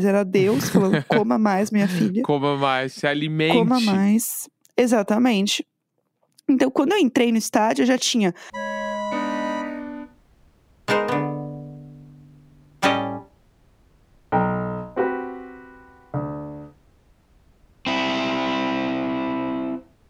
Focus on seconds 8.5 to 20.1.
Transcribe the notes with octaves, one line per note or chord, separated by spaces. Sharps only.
G#3 C#5 B5
B3 D4 D#4 C#7
G#3 B3 D#4 A#4 C5
D3 B3
A2 G3 C#4 G4 A4 D#5
B1 G5 A#5
C4 F#4 G4 B4
D2
C4 E4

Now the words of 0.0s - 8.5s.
Era Deus falando: coma mais, minha filha. Coma mais, se alimente. Coma mais. Exatamente. Então, quando eu entrei no estádio, eu já tinha